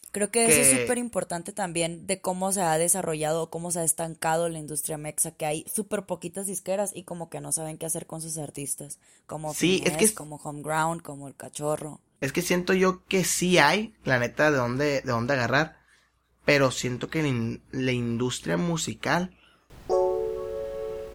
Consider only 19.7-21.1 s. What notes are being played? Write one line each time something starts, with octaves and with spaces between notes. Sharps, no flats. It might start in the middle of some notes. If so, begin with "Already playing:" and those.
F#4 A4 C#5